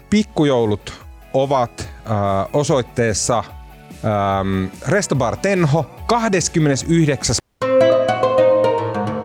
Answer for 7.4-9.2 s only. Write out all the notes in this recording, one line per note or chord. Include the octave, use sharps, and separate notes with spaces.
C4
E4
D#5
F#4
C5
D#4
A#4
A2
G#2
D2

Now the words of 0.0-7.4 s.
Pikkujoulut ovat uh, osoitteessa um, Restobar Tenho 29.